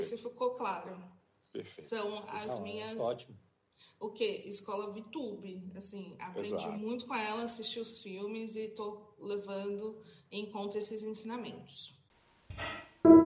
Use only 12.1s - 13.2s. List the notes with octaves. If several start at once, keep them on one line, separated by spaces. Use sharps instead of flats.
E4